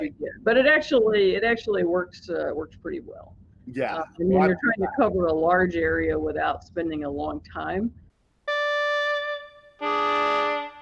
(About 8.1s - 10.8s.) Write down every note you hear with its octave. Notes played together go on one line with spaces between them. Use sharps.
D5
D4 G#4 D5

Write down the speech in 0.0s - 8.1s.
you get. But it actually it actually works uh, works pretty well. Yeah. Uh, I mean, you're trying to cover a large area without spending a long time.